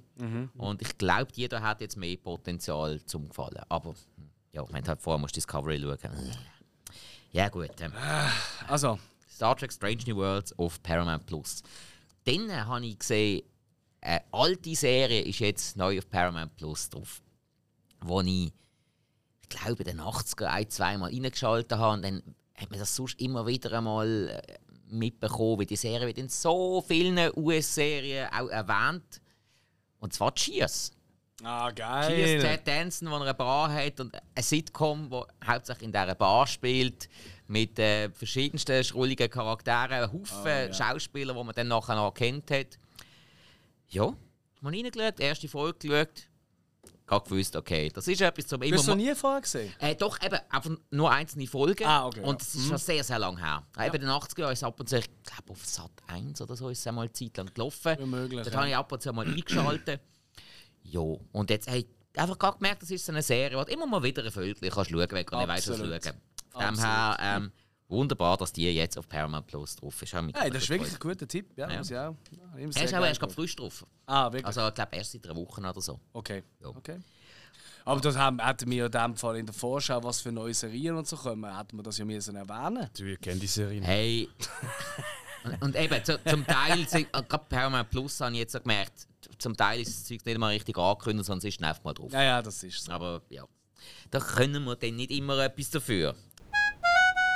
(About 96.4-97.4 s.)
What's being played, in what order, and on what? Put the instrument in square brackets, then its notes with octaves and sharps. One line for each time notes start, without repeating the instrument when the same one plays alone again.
[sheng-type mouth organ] G#5
F5
F#5
F#5